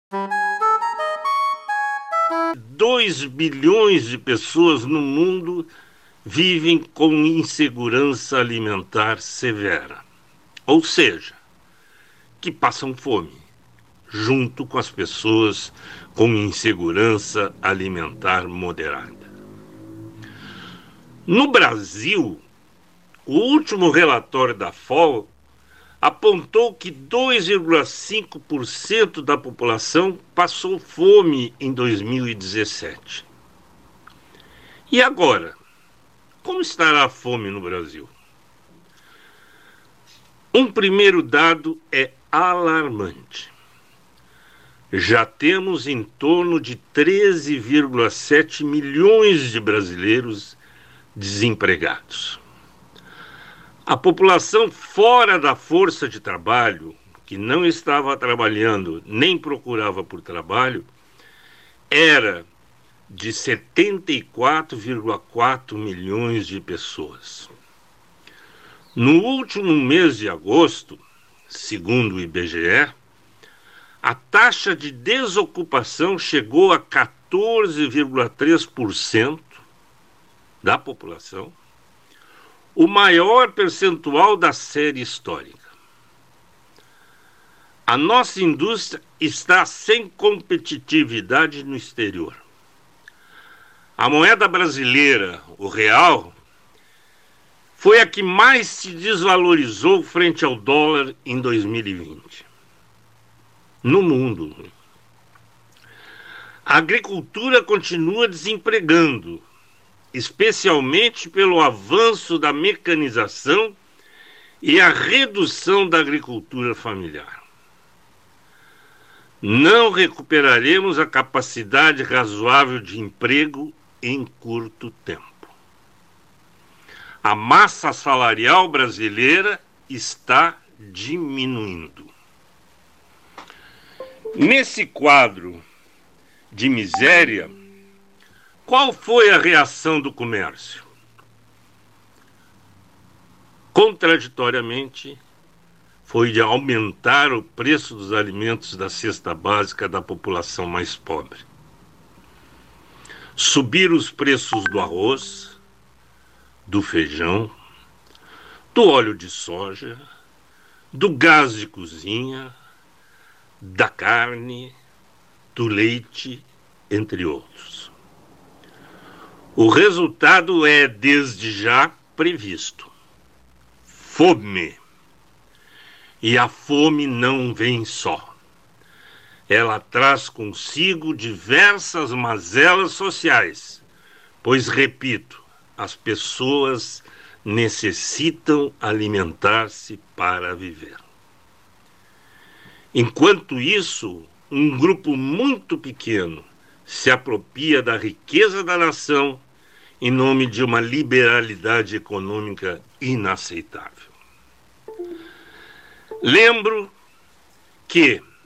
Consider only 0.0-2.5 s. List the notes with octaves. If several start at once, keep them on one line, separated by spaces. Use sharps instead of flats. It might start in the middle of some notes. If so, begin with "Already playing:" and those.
G3
G#5
A4
A#5
D#5
C#6
G#5
E5
E4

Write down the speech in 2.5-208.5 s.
2 bilhões de pessoas no mundo vivem com insegurança alimentar severa, ou seja, que passam fome, junto com as pessoas com insegurança alimentar moderada. No Brasil, o último relatório da FAO apontou que 2,5% da população passou fome em 2017. E agora? Como estará a fome no Brasil? Um primeiro dado é alarmante. Já temos em torno de 13,7 milhões de brasileiros desempregados. A população fora da força de trabalho, que não estava trabalhando nem procurava por trabalho, era de 74,4 milhões de pessoas. No último mês de agosto, segundo o IBGE, a taxa de desocupação chegou a 14,3% da população o maior percentual da série histórica. A nossa indústria está sem competitividade no exterior. A moeda brasileira, o real, foi a que mais se desvalorizou frente ao dólar em 2020. No mundo. A agricultura continua desempregando especialmente pelo avanço da mecanização e a redução da agricultura familiar. Não recuperaremos a capacidade razoável de emprego em curto tempo. A massa salarial brasileira está diminuindo. Nesse quadro de miséria, qual foi a reação do comércio? Contraditoriamente, foi de aumentar o preço dos alimentos da cesta básica da população mais pobre. Subir os preços do arroz, do feijão, do óleo de soja, do gás de cozinha, da carne, do leite, entre outros. O resultado é, desde já, previsto: fome. E a fome não vem só. Ela traz consigo diversas mazelas sociais, pois, repito, as pessoas necessitam alimentar-se para viver. Enquanto isso, um grupo muito pequeno se apropria da riqueza da nação em nome de uma liberalidade econômica inaceitável. Lembro que,